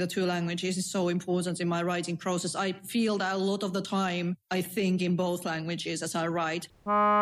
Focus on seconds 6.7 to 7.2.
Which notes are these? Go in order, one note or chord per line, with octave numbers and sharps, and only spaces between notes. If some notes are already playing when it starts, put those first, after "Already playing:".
G#3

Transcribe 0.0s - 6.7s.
the two languages is so important in my writing process, I feel that a lot of the time I think in both languages as I write.